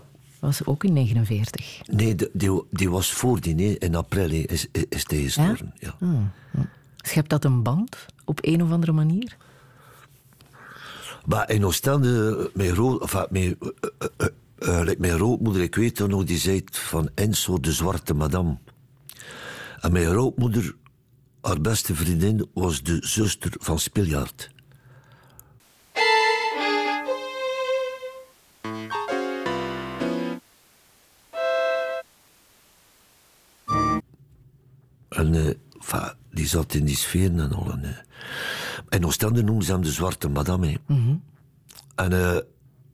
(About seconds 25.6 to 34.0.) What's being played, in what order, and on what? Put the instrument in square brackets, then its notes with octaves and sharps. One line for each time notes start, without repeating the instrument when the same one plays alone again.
[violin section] A4 A#4 A5 B5 C7
D4 G#4
C5
[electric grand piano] A2
G#4 A5 A#5 C#6 G6
C#4 F#4 G#4 C5 C#5 F5
C2 F4 B4 B5 A6
F3 B3 C#4 E4
[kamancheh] C5 E5
[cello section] D2 A2 D#3 [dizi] D6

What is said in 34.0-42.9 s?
En eh, enfin, die zat in die sfeer en al. En, eh, in Oostende noemen ze hem de zwarte madame. hè. En eh,